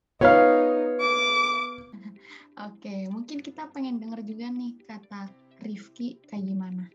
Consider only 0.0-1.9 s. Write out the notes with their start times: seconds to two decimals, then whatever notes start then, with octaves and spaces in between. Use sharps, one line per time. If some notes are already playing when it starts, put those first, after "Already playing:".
0.21 B3 D#4 F4 B4 C#5 F5
1.00 D6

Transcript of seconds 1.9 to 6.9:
Oke, mungkin kita pengen denger juga nih kata Rifki kayak gimana?